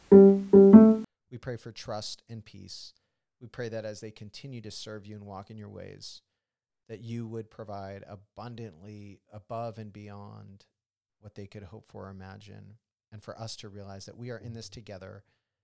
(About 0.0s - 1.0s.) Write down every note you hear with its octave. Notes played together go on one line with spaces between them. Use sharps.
G3
G3
A3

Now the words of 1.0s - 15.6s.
We pray for trust and peace. We pray that as they continue to serve you and walk in your ways, that you would provide abundantly above and beyond what they could hope for or imagine. And for us to realize that we are in this together,